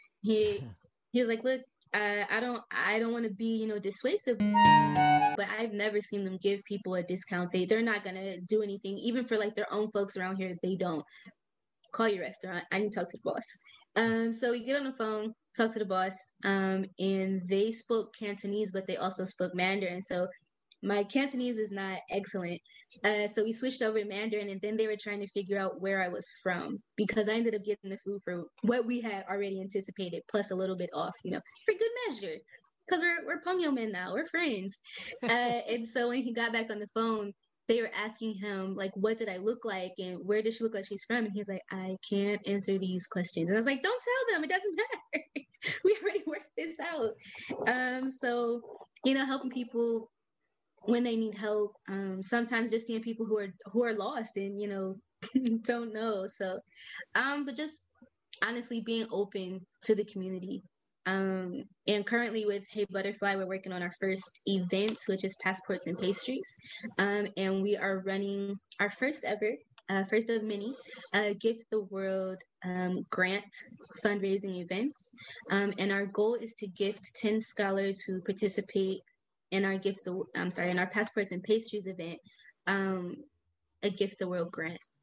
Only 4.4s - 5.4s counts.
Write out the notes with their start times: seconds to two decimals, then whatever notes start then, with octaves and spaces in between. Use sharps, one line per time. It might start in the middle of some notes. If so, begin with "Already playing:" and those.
Already playing: G#3
4.54 A#5
4.65 D3
4.95 D4 F#5
5.20 G#5